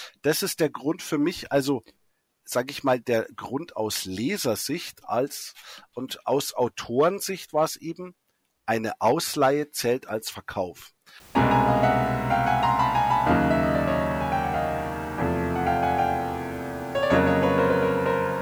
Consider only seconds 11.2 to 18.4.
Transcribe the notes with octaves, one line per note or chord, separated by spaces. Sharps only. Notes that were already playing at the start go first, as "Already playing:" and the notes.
C2 B2 G#3 C#4 G#5 A#5
G#5 A#5
D#5 F5
E5 F#5
F5 G5
F#5 G#5
A#5 C6
A5 B5
G#5 A#5
A5 B5
D#2 C#3 F#3 D#5 F5
E5
D#5
D5
C#5 D#5
G#5
G5
F#5
D#5 F5
E2 C3 F3 A3
F#5
F5 G5
F#5 G#5
F5 G5
C#5
D5
F2 C#3 F#3 A#3 C#5 D#5
C#5 D#5
B4 C#5
A#4 C5
B4
A#4
A#4 C5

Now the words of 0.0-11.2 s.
Das ist der Grund für mich, also sage ich mal, der Grund aus Lesersicht als und aus Autorensicht war es eben, eine Ausleihe zählt als Verkauf.